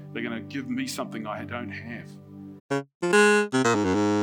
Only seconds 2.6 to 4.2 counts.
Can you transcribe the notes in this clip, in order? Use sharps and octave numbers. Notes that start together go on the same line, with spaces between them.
C#3
F3
G#3
C3
A#2
G#2
F#2
G#2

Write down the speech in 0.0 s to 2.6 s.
They're going to give me something I don't have.